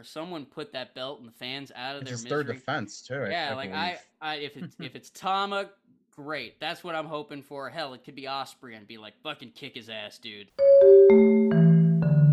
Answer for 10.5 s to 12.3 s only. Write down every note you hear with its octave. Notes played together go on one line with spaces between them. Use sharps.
C#5
G4
A3
E3
D3